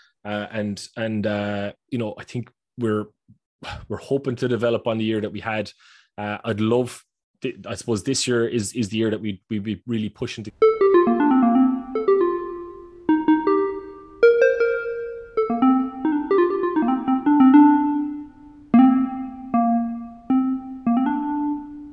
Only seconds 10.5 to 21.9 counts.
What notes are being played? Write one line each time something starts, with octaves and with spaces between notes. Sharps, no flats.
A4
G4
F4
A#3
D4
C4
A#3
C4
A4
G4
F4
D#4
D#4
G4
A#4
C5
A#4
A4
A#3
C4
D#4
D4
G4
F4
G4
F4
D#4
A#3
C4
C4
D4
C4
D4
A#3
C4
A#3
C4
A#3
C4
D4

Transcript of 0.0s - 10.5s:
Uh, and and uh, you know, I think we're we're hoping to develop on the year that we had. Uh, I'd love, I suppose, this year is is the year that we we'd be really pushing to